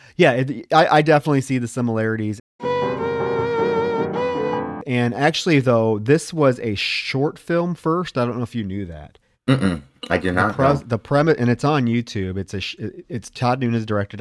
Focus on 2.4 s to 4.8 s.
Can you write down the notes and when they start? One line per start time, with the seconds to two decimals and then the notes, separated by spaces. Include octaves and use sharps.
2.62 F#1 B4
2.82 E2 B2 G3 C4
3.00 F#1 A#4
3.20 E2 B2 G3 C4
3.38 G#1
3.58 G2 D#3 F#3 A3
3.77 G#1
3.95 G2 D#3 F#3 A3
4.15 F2 B4
4.35 D3 F3 A3
4.53 F2